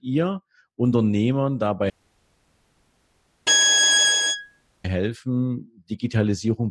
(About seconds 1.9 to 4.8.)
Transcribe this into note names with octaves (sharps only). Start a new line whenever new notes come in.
G#6